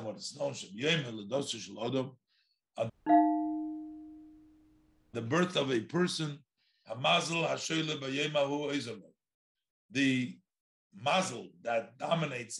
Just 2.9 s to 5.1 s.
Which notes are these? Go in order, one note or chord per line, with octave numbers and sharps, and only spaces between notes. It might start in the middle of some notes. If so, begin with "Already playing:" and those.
D#4 F5